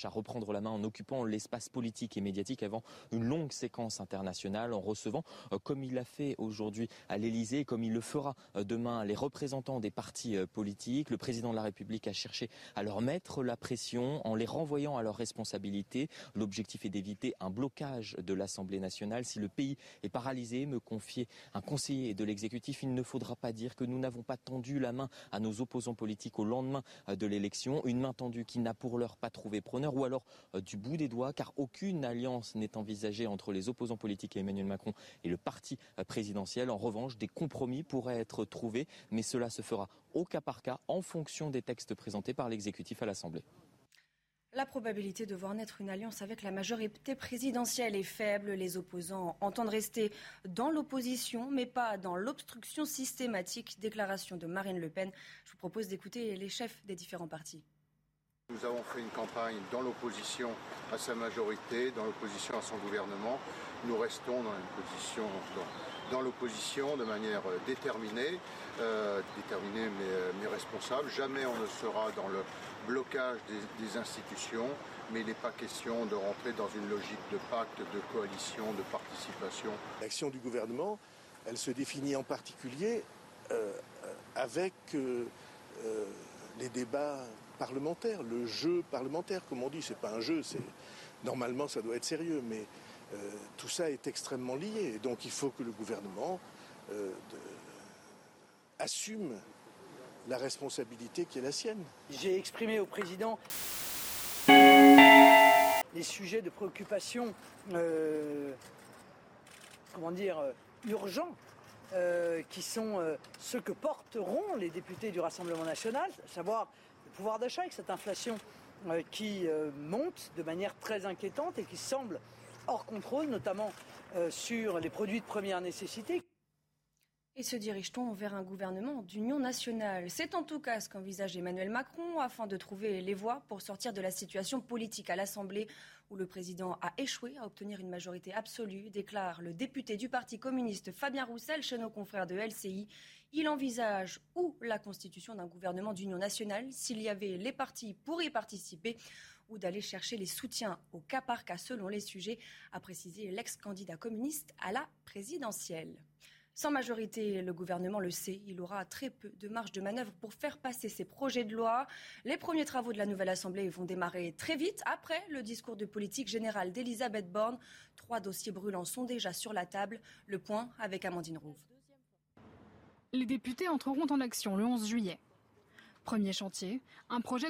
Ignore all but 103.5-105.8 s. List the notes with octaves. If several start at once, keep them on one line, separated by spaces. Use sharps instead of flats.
C#4 G#4 F#5
E5 F5 G5 A5 A#5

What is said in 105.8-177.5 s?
les sujets de préoccupation, euh, comment dire, urgents. qui sont ceux que porteront les députés du Rassemblement national, à savoir le pouvoir d'achat avec cette inflation qui euh, monte de manière très inquiétante et qui semble hors contrôle, notamment euh, sur les produits de première nécessité. Et se dirige-t-on vers un gouvernement d'union nationale? C'est en tout cas ce qu'envisage Emmanuel Macron afin de trouver les voies pour sortir de la situation politique à l'Assemblée où le président a échoué à obtenir une majorité absolue, déclare le député du Parti communiste Fabien Roussel chez nos confrères de LCI. Il envisage ou la constitution d'un gouvernement d'union nationale s'il y avait les partis pour y participer ou d'aller chercher les soutiens au cas par cas selon les sujets, a précisé l'ex-candidat communiste à la présidentielle. Sans majorité, le gouvernement le sait, il aura très peu de marge de manœuvre pour faire passer ses projets de loi. Les premiers travaux de la nouvelle Assemblée vont démarrer très vite après le discours de politique générale d'Elisabeth Borne. Trois dossiers brûlants sont déjà sur la table. Le point avec Amandine Rouve. Les députés entreront en action le 11 juillet. Premier chantier, un projet